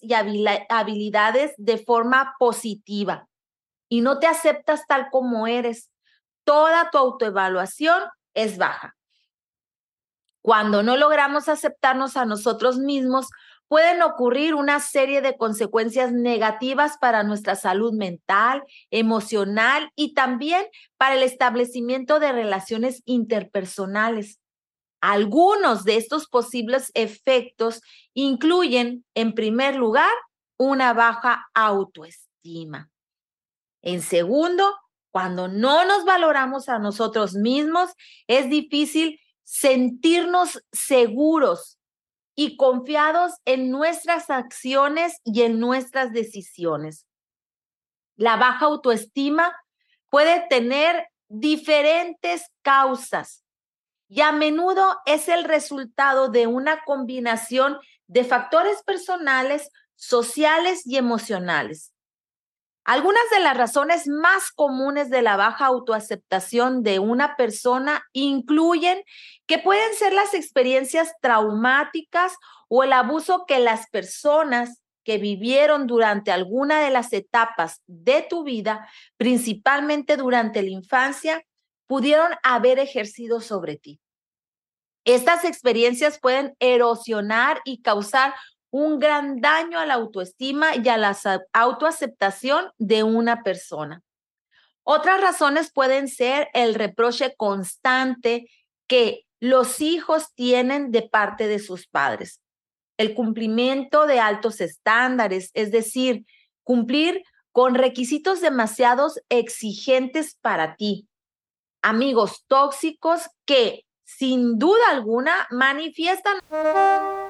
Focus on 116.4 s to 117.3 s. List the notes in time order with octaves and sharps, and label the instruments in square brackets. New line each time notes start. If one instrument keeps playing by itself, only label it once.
[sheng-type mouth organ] D#4
D#4
G4